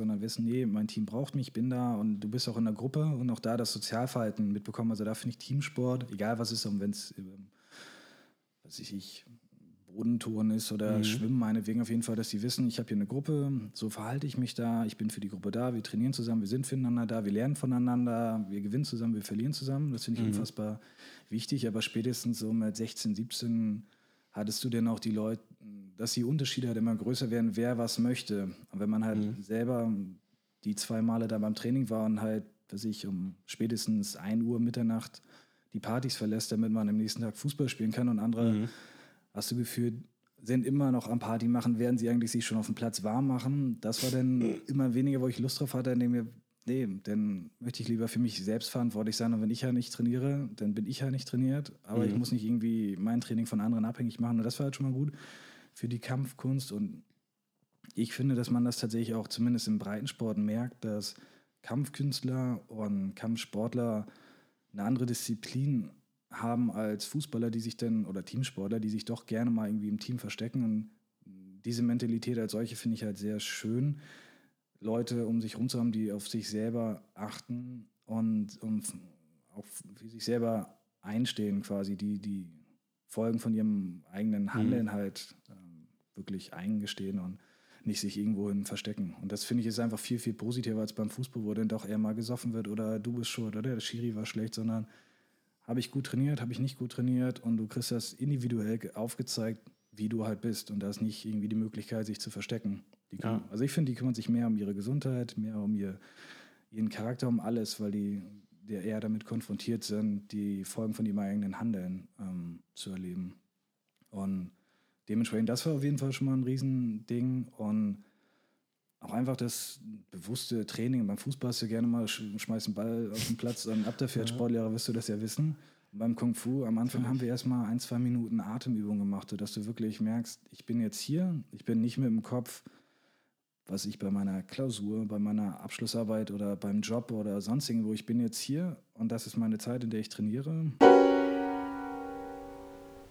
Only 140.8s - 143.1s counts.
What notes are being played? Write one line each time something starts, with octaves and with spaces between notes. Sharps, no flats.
C#4 F#4 G4 A#4 B4 F#5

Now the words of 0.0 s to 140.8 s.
sondern wissen, nee, mein Team braucht mich, ich bin da und du bist auch in der Gruppe und auch da das Sozialverhalten mitbekommen. Also da finde ich Teamsport, egal was ist, und wenn es, ähm, was weiß ich, Bodentouren ist oder mhm. Schwimmen, meinetwegen auf jeden Fall, dass sie wissen, ich habe hier eine Gruppe, so verhalte ich mich da, ich bin für die Gruppe da, wir trainieren zusammen, wir sind füreinander da, wir lernen voneinander, wir gewinnen zusammen, wir verlieren zusammen. Das finde ich mhm. unfassbar wichtig, aber spätestens so mit 16, 17 hattest du denn auch die Leute, dass die Unterschiede halt immer größer werden, wer was möchte. Und wenn man halt mhm. selber die zwei Male da beim Training war und halt, was ich, um spätestens 1 Uhr Mitternacht die Partys verlässt, damit man am nächsten Tag Fußball spielen kann und andere mhm hast du gefühlt, sind immer noch am Party machen, werden sie eigentlich sich schon auf dem Platz warm machen. Das war dann immer weniger, wo ich Lust drauf hatte, indem mir, nee, dann möchte ich lieber für mich selbst verantwortlich sein. Und wenn ich ja nicht trainiere, dann bin ich ja nicht trainiert. Aber mhm. ich muss nicht irgendwie mein Training von anderen abhängig machen. Und das war halt schon mal gut für die Kampfkunst. Und ich finde, dass man das tatsächlich auch zumindest im Breitensport merkt, dass Kampfkünstler und Kampfsportler eine andere Disziplin haben als Fußballer, die sich dann, oder Teamsportler, die sich doch gerne mal irgendwie im Team verstecken. Und diese Mentalität als solche finde ich halt sehr schön. Leute um sich herum zu haben, die auf sich selber achten und um auch für sich selber einstehen, quasi, die die Folgen von ihrem eigenen mhm. Handeln mhm. halt ähm, wirklich eingestehen und nicht sich irgendwohin verstecken. Und das finde ich ist einfach viel, viel positiver als beim Fußball, wo dann doch eher mal gesoffen wird oder du bist schuld oder der Schiri war schlecht, sondern habe ich gut trainiert, habe ich nicht gut trainiert und du kriegst das individuell aufgezeigt, wie du halt bist und da ist nicht irgendwie die Möglichkeit, sich zu verstecken. Ja. Also ich finde, die kümmern sich mehr um ihre Gesundheit, mehr um ihr, ihren Charakter, um alles, weil die der eher damit konfrontiert sind, die Folgen von ihrem eigenen Handeln ähm, zu erleben. Und dementsprechend, das war auf jeden Fall schon mal ein Riesending und auch einfach das bewusste Training. Beim Fußball hast du gerne mal, schmeißt einen Ball auf den Platz und ab dafür als Sportlehrer wirst du das ja wissen. Und beim Kung Fu, am Anfang haben wir erstmal ein, zwei Minuten Atemübung gemacht, sodass du wirklich merkst, ich bin jetzt hier, ich bin nicht mit dem Kopf, was ich bei meiner Klausur, bei meiner Abschlussarbeit oder beim Job oder sonst irgendwo, ich bin jetzt hier und das ist meine Zeit, in der ich trainiere.